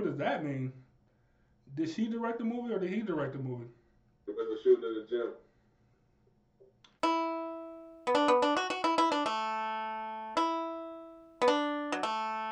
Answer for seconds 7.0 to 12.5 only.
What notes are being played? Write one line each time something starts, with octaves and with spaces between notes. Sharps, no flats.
E4
B3
D4
B3
D4
F#4
F#4
E4
E4
D4
A3
E4
B3
D4
F#3
A3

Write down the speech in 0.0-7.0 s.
does that mean? Did she direct the movie or did he direct the movie? It was a shooting in the gym.